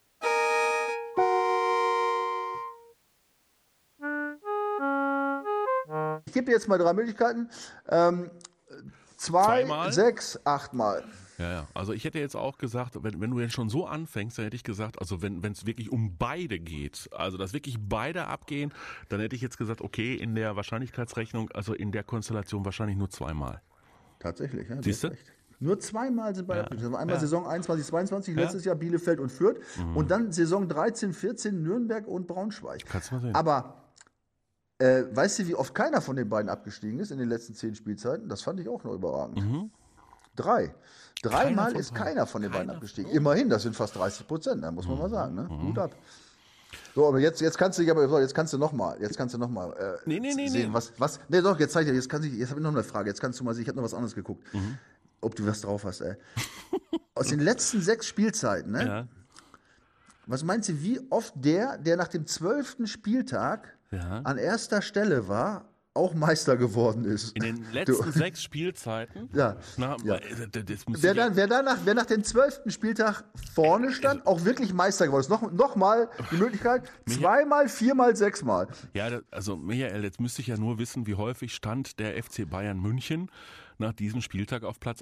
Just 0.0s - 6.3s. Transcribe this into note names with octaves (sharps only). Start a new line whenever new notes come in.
A#4 D#5 G#5
F#4 A#4 F#5 C6
D4
G#4
C#4
G#4
C5
D#3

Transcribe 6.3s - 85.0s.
Ich gebe dir jetzt mal drei Möglichkeiten. Ähm, zwei, Zweimal? sechs, achtmal. Ja, ja. Also ich hätte jetzt auch gesagt, wenn, wenn du jetzt schon so anfängst, dann hätte ich gesagt, also wenn es wirklich um beide geht, also dass wirklich beide abgehen, dann hätte ich jetzt gesagt, okay, in der Wahrscheinlichkeitsrechnung, also in der Konstellation wahrscheinlich nur zweimal. Tatsächlich, ja. Siehst du? Nur zweimal sind beide ja. abgestiegen. Einmal ja. Saison 21, 22, ja. letztes Jahr Bielefeld und Fürth mhm. und dann Saison 13, 14 Nürnberg und Braunschweig. Kannst du mal sehen. Aber äh, weißt du, wie oft keiner von den beiden abgestiegen ist in den letzten zehn Spielzeiten? Das fand ich auch noch überragend. Mhm. Drei. Dreimal ist keiner von den beiden abgestiegen. Immerhin, das sind fast 30 Prozent, da muss man mhm. mal sagen. Ne? Mhm. Gut ab. So, aber jetzt, jetzt kannst du dich aber, jetzt kannst du noch mal, jetzt kannst du noch mal äh, nee, nee, nee, sehen, nee. was, was, nee, doch, jetzt zeig dir, jetzt kann ich, jetzt habe ich noch eine Frage, jetzt kannst du mal sehen, ich habe noch was anderes geguckt, mhm. ob du was drauf hast, ey. Aus den letzten sechs Spielzeiten, ne? Ja. Was meinst du, wie oft der, der nach dem zwölften Spieltag ja. an erster Stelle war, auch Meister geworden ist. In den letzten du. sechs Spielzeiten? Ja. Na, ja. Äh, wer, dann, wer, danach, wer nach dem zwölften Spieltag vorne stand, also, auch wirklich Meister geworden ist. Noch, noch mal die Möglichkeit, zweimal, viermal, sechsmal. Ja, also Michael, jetzt müsste ich ja nur wissen, wie häufig stand der FC Bayern München nach diesem Spieltag auf Platz